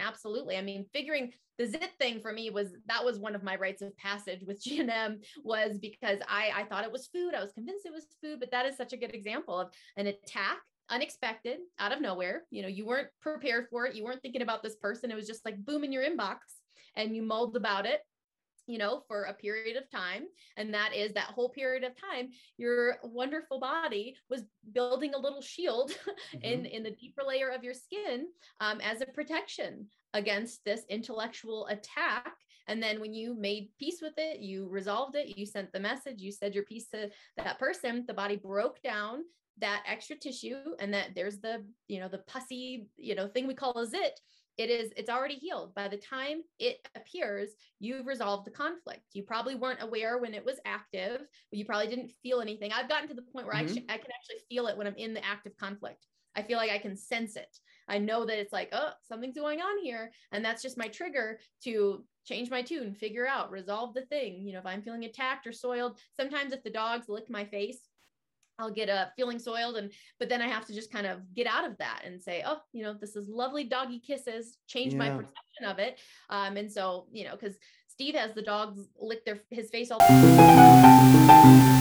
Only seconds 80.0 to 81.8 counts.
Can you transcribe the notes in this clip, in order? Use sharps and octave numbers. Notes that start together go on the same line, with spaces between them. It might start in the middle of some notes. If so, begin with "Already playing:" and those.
Already playing: F5 G5
C3
E3
E3 G#5
G5
C3 F#5 G#5
C3
C3 G5 A5
C3
D#3
D#3 G5 A5
C3
C3